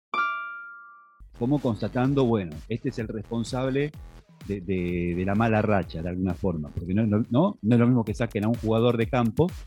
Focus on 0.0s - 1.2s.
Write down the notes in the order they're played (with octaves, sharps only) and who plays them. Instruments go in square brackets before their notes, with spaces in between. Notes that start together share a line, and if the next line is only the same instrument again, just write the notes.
[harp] D6 F6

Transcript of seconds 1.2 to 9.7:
como constatando, bueno, este es el responsable de, la mala racha, de alguna forma. Porque no, no, no, es lo mismo que saquen a un jugador de campo